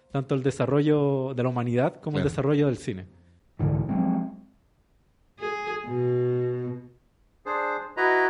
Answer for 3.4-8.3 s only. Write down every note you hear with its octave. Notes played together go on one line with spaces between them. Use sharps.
C2 G#2 D3 E3
F3 F#3 G#3 C4
G#4
B2
D4 G#4 C5
E4 F#4 B4 D#5 A#5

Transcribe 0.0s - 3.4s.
tanto el desarrollo de la humanidad como el Claro. desarrollo del cine.